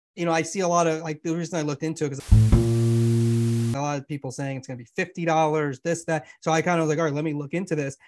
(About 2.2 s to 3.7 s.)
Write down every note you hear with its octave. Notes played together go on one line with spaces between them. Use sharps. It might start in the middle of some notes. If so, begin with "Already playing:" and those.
A2
A#2